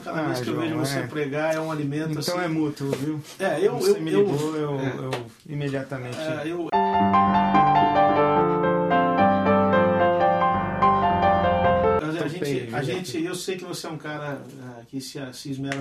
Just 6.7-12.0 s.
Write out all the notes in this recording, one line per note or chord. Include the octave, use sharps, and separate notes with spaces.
G3 F5 A5
F5 A5
G2
G5 C6
G1
F5 A5
D3 G5 C6
G5
F5 A5
D3
D5 G5
D3
A4 D5
F3 A4
F3 C5
C4 C5 F5
G2 D5 G5
G2 A4 D5
F3 C5
F3 C5 F5
D5 G5
F3
G5 C6
G1
G3 G5 C6
F5 A5
F2
D5 G5
F2
C5 F5
C2 C5 F5
A4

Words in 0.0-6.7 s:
cada Ah, vez que eu João, vejo você é. pregar é um alimento Então assim. é mútuo, viu? É, eu, Você eu, me eu, ligou, eu, é. eu imediatamente. É, eu,